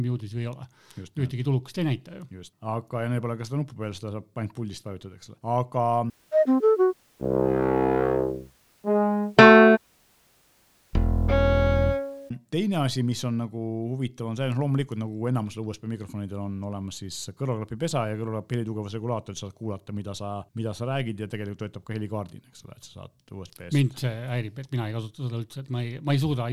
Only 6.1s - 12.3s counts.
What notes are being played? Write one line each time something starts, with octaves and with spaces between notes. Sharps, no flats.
D#5
C4
A4
F#4
C2
G#3
A3 F#4
E1
C#4